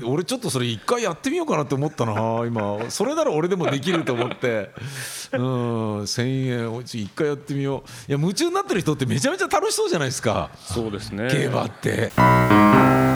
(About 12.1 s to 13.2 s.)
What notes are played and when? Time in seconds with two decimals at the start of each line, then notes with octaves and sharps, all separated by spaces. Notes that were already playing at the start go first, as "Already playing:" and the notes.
12.18 B1 B5
12.50 G#2
12.73 C2 C3